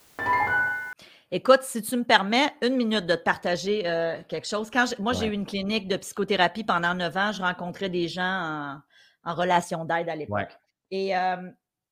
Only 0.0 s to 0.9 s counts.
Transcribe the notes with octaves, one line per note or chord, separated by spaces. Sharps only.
A6
B5
C7
G#5
F#6